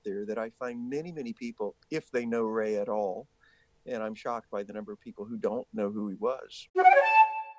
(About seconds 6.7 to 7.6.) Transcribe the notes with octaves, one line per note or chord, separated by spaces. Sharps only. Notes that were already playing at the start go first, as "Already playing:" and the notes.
F#4
F#5
G5
C#5
A5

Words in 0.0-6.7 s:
there, that I find many many people, if they know Ray at all, and I'm shocked by the number of people who don't know who he was.